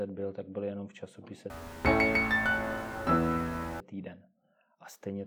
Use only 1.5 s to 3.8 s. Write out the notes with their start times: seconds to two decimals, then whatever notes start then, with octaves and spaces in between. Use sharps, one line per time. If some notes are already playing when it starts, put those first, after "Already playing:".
Already playing: E2
1.85 A1 A2 A3 C#4 C#7
2.00 C#7
2.15 C#7
2.31 A6
2.46 F#6
3.07 E2 E3 B3 E6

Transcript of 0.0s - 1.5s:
byl, tak byl jenom v časopise